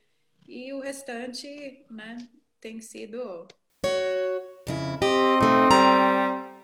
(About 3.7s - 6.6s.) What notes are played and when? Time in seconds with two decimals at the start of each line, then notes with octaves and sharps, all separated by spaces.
3.84 F#4 C#5
4.67 F2 C#3 E4
5.02 C4 G4 D#5
5.41 B2 A3 D#4
5.71 G3 A#5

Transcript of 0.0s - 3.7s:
E o restante, né, tem sido